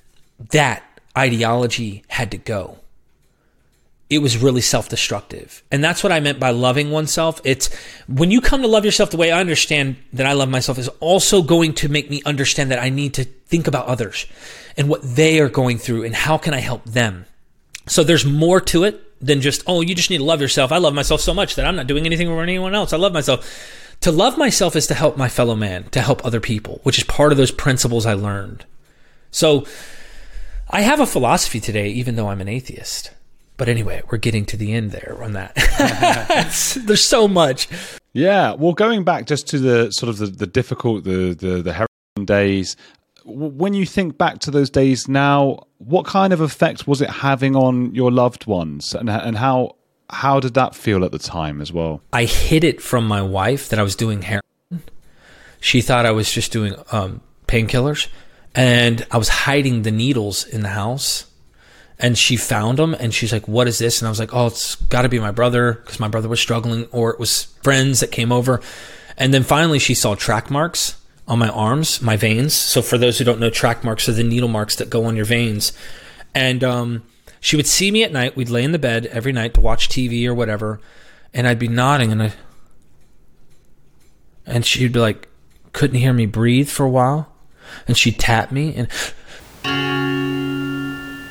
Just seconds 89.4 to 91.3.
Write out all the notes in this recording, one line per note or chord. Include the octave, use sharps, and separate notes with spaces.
C#3 F#4 G#4 F6 A6 F7